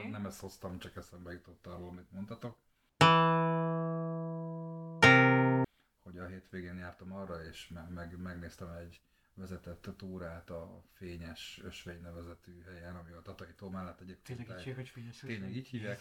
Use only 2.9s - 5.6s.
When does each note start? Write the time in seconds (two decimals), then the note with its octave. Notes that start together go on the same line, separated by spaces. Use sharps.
3.01 E3
5.02 C3 A#4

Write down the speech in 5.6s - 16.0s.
hogy a hétvégén jártam arra, és meg, meg, megnéztem egy vezetett túrát a Fényes Ösvény nevezetű helyen, ami a Tataitó mellett egyébként. Tényleg így hogy fényes Tényleg ösvény? így hívják